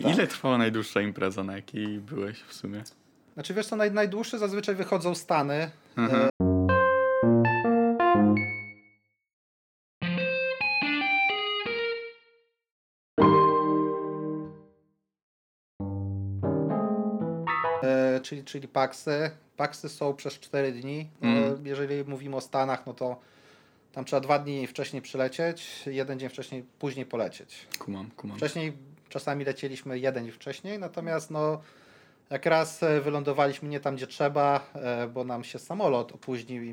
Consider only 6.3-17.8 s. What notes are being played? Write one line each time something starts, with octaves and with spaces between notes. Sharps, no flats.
F#2
C5
A#2
A5
A#3
F4
G#2
C#7
F3
C5
G#5
D4
G5
G#4
A#4
D#3 G3 C6
G2
C3 D#3 G3 C#4
G#3 A3 C4 G#4
E3
A#5 C#6 D#6 E6 A6 B6
B4 E5 G#5 B5